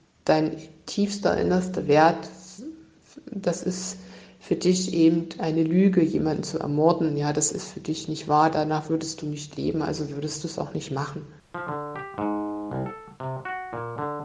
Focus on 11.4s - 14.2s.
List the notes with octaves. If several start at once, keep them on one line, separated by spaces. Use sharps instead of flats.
F3
D3
G4
G#2
C2
A4
C3
F#4
A#2
D3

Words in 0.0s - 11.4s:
dein tiefster innerster Wert, das ist für dich eben eine Lüge, jemanden zu ermorden. Ja, das ist für dich nicht wahr. Danach würdest du nicht leben, also würdest du es auch nicht machen.